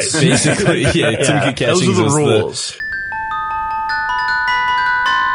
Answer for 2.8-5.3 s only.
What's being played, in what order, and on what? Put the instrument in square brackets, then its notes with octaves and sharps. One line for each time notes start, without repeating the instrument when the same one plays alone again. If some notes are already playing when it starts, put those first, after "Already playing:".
Already playing: [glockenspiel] A6
G6
A5
D#6
A5
A5
F#6 A6
B5
A6
F#6
B5 B6
B5
G6
F#6
C6 A6